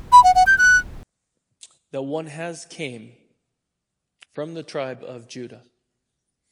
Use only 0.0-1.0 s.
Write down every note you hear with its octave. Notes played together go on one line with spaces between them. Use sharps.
B5
F#5
F#5
G6
F#6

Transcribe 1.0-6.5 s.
that one has came from the tribe of Judah